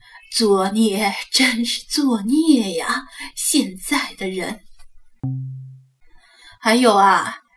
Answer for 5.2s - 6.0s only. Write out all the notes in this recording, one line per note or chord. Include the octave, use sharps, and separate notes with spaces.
C3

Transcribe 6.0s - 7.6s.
还有啊，